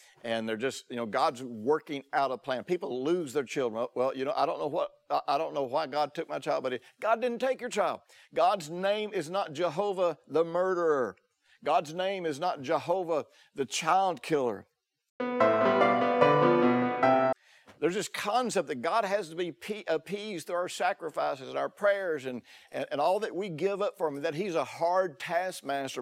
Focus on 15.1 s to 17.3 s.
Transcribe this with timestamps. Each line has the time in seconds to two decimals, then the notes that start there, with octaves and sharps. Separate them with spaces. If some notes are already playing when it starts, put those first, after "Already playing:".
15.20 B3
15.40 A2 C5 E5
15.61 G3 B3
15.81 B2 D5 F5
16.01 B3
16.21 D3 B4 D5
16.42 F3 B3
16.62 B2
16.82 B3
17.03 C3 E5 G5